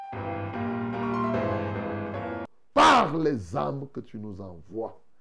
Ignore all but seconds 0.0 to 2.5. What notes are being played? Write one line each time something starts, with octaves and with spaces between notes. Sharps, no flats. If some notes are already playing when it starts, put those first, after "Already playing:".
Already playing: G5
G#1 G2 E3
A#1 A#2 G3 A#3
A#1 A#2 G3 A#3 A#5
C#6
C6
E5
G#1 G2 E3 G#3 C5
G#1 G2 E3 G#3
F2 E3 A#3 C#5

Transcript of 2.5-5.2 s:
par les âmes que tu nous envoies.